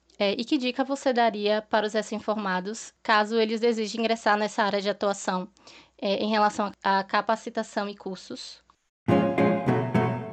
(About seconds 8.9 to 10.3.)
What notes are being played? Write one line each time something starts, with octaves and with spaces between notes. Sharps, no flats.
A#2 F3 G#3 C#4 F4
A#2 F3 G#3 C#4 F4
B1 B2 F#3 A3
B1 B2 F#3 A3